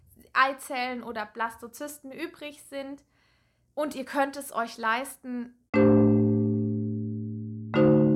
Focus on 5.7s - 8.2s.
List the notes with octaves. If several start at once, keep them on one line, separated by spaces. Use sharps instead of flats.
A2 A3 D4 G4 C5
D3 A3 D#4 F#4 C5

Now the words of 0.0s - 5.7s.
Eizellen oder Blastozysten übrig sind und ihr könnt es euch leisten,